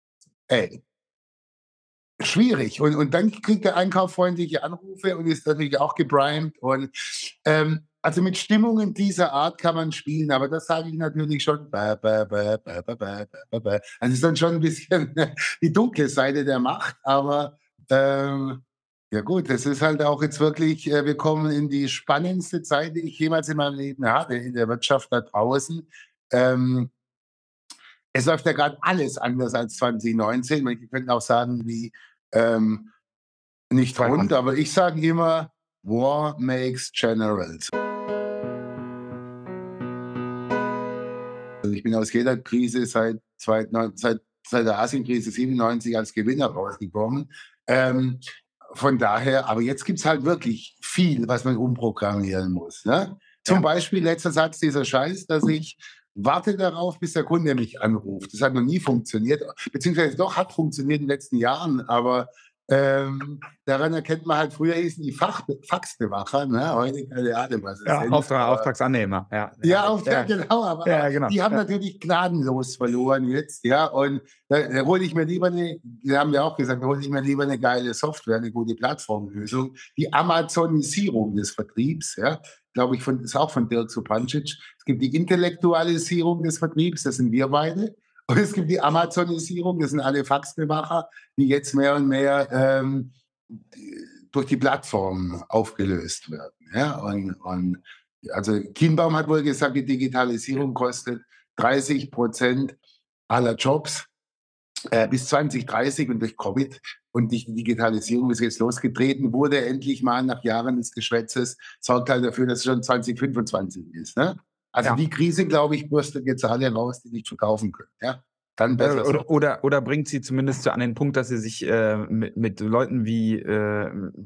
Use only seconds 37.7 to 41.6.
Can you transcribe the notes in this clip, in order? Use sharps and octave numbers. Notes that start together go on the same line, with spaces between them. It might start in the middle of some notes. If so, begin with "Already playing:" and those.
G#3 B3 B4
G#3
B2
B2
B2
F#3
B2
B2
G#3 B3 B4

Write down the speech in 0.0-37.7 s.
Ey, schwierig. Und, und dann kriegt der Einkauf freundliche Anrufe und ist natürlich auch geprimed. Und ähm, also mit Stimmungen dieser Art kann man spielen, aber das sage ich natürlich schon. Also es ist dann schon ein bisschen die dunkle Seite der Macht, aber ähm, ja gut, das ist halt auch jetzt wirklich, äh, wir kommen in die spannendste Zeit, die ich jemals in meinem Leben hatte, in der Wirtschaft da draußen. Ähm, es läuft ja gerade alles anders als 2019. Manche könnten auch sagen, wie ähm, nicht rund, aber ich sage immer, War makes generals.